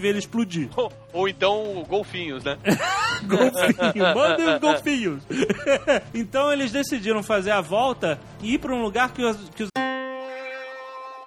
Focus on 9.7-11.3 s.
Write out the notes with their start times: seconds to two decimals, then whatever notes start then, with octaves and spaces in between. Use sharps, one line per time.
9.76 C4